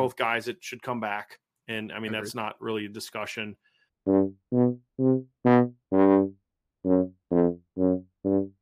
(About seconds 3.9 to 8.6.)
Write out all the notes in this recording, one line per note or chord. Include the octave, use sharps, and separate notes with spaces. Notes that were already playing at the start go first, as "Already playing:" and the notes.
G2
B2
C3
B2
G2
F#2
F2
F#2
G2